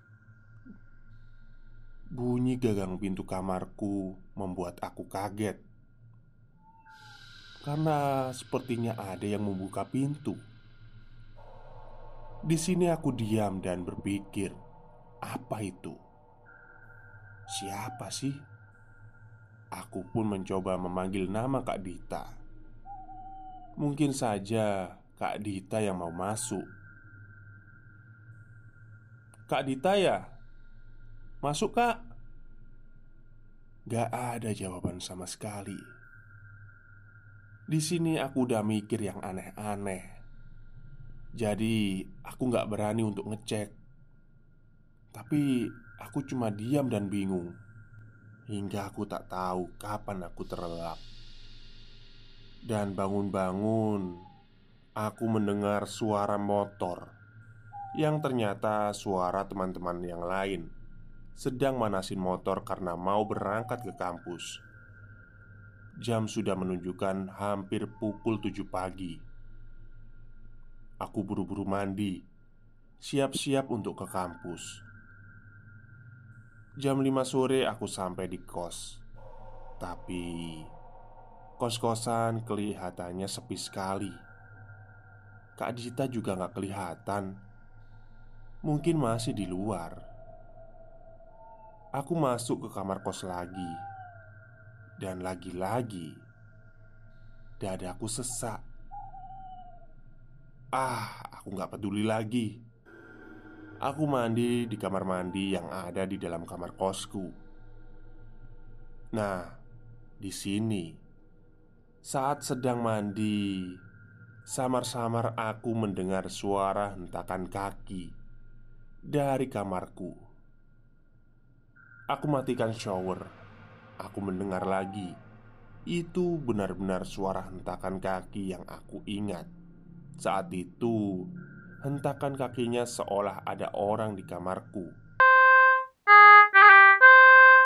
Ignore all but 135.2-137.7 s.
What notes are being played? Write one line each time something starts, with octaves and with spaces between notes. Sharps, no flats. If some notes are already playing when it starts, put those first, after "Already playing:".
Already playing: C5
G#4
G4
G#4
G4
C5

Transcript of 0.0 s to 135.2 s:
bunyi gagang pintu kamarku membuat aku kaget karena sepertinya ada yang membuka pintu. Di sini aku diam dan berpikir, apa itu? Siapa sih? Aku pun mencoba memanggil nama Kak Dita. Mungkin saja Kak Dita yang mau masuk. Kak Dita ya? Masuk kak. Gak ada jawaban sama sekali. Di sini aku udah mikir yang aneh-aneh. Jadi aku gak berani untuk ngecek. Tapi aku cuma diam dan bingung. Hingga aku tak tahu kapan aku terlelap. Dan bangun-bangun Aku mendengar suara motor Yang ternyata suara teman-teman yang lain Sedang manasin motor karena mau berangkat ke kampus. Jam sudah menunjukkan hampir pukul 7 pagi. Aku buru-buru mandi Siap-siap untuk ke kampus. Jam 5 sore aku sampai di kos. Tapi Kos-kosan kelihatannya sepi sekali. Kak Dita juga gak kelihatan. Mungkin masih di luar Aku masuk ke kamar kos lagi Dan lagi-lagi Dadaku sesak Ah, aku gak peduli lagi Aku mandi di kamar mandi yang ada di dalam kamar kosku. Nah, di sini saat sedang mandi, samar-samar aku mendengar suara hentakan kaki dari kamarku. Aku matikan shower. Aku mendengar lagi. Itu benar-benar suara hentakan kaki yang aku ingat. Saat itu, Hentakan kakinya seolah ada orang di kamarku